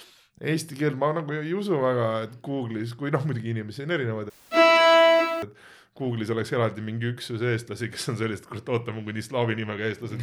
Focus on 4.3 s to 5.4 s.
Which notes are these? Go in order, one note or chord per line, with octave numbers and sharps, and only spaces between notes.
E4 E5